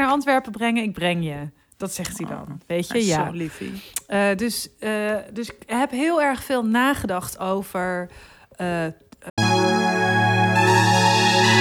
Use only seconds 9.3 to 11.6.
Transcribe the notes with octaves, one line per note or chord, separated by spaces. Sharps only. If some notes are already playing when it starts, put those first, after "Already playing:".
A2 F#3 G#5
A5
A#5
A5
A5
G#5
A5
A#5
B5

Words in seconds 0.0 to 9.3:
naar Antwerpen brengen? Ik breng je. Dat zegt hij dan. Weet je, ja. Zo liefie. Eh, dus, eh, dus ik heb heel erg veel nagedacht over, eh,